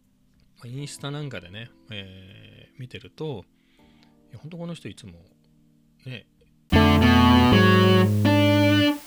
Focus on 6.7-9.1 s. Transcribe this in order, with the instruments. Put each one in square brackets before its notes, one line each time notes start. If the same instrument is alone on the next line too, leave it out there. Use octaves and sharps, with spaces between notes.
[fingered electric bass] F2 A3 [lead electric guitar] D3
[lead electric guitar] B2
[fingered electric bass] G#2 [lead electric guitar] F#3
[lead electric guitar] D4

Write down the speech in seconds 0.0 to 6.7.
インスタなんかでね、えー、見てると、本当この人いつもね、